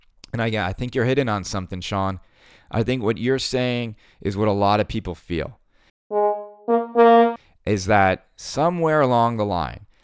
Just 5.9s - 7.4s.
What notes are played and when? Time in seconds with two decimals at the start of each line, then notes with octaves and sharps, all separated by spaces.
6.12 G#3
6.68 A#3
6.96 A#3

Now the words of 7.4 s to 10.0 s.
is that somewhere along the line,